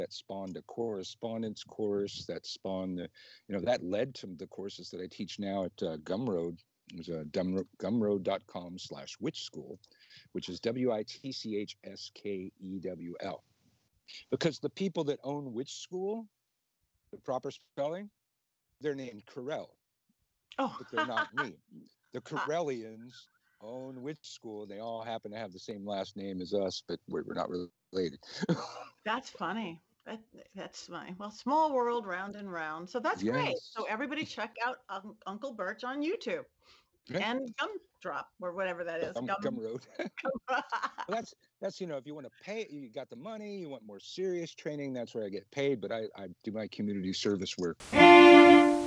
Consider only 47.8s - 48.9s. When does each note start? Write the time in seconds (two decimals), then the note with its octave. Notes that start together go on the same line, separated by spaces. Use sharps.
47.94 D4 F4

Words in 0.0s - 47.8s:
That spawned a correspondence course that spawned, the, you know, that led to the courses that I teach now at uh, Gumroad. It was uh, gumroad.com slash witch school, which is W I T C H S K E W L. Because the people that own witch school, the proper spelling, they're named Correll, Oh, but they're not me. The Corellians own witch school. They all happen to have the same last name as us, but we're, we're not related. That's funny. That, that's my Well, small world, round and round. So that's great. So everybody check out Un- Uncle Birch on YouTube Right. and Gumdrop or whatever that is. Gum, Gum- Gumroad. well, that's that's you know if you want to pay, you got the money. You want more serious training. That's where I get paid. But I, I do my community service work.